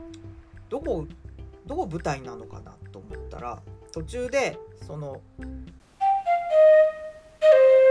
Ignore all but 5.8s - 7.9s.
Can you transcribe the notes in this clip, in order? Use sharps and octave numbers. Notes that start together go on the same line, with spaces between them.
G5
F5
D#5
D#5
C5